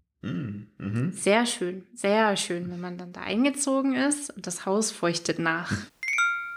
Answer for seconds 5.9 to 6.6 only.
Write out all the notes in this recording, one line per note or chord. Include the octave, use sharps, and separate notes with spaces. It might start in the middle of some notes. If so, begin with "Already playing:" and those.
C7
C#7
D7
F6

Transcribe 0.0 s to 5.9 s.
Mhm. Mhm. Sehr schön, sehr schön, wenn man dann da eingezogen ist und das Haus feuchtet nach,